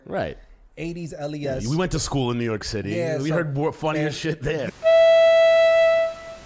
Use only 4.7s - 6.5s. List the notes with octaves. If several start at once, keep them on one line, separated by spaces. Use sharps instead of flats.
E5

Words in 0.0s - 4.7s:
Right. 80s LES. We went to school in New York City. Yeah, we so- heard more funniest and- shit there.